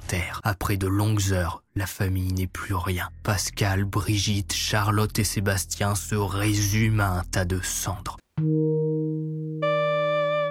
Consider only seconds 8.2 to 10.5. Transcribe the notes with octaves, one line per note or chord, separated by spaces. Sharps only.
D#3
D5